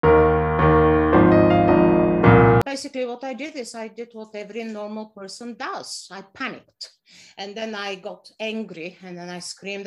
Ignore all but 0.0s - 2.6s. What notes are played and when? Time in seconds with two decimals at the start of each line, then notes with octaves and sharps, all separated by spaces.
0.03 D#2 D#3 A#4
0.59 D#2 D#3
1.13 G#1 G#2 F3 C5
1.31 D#5
1.50 F5
1.68 G#1 G#2 F3 D#5
2.23 C2 A#2 F3 A#4